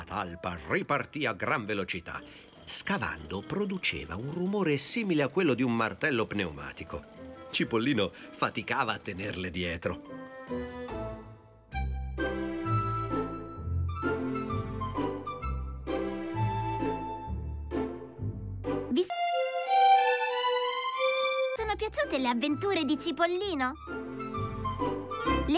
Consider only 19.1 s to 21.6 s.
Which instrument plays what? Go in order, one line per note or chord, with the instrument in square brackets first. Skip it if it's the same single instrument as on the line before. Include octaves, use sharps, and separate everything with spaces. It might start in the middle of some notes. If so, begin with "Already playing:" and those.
Already playing: [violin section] F5
[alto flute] C5
[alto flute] B4 [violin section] G5
[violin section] A5
B5
C6
[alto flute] C5 [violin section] D6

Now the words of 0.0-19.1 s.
talpa ripartì a gran velocità. Scavando produceva un rumore simile a quello di un martello pneumatico. Cipollino faticava a tenerle dietro. Vi